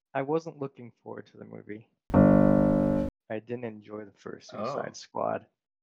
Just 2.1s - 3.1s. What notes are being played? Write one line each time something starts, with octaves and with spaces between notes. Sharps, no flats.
G1